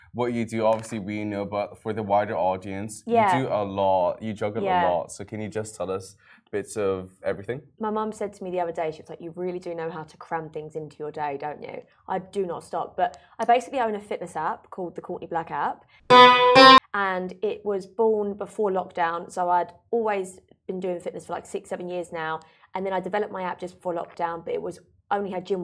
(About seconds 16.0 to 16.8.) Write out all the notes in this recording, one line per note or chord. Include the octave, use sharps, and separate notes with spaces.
B3
C4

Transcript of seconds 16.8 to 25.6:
And it was born before lockdown. So I'd always been doing fitness for like six, seven years now. And then I developed my app just before lockdown, but it was only had gym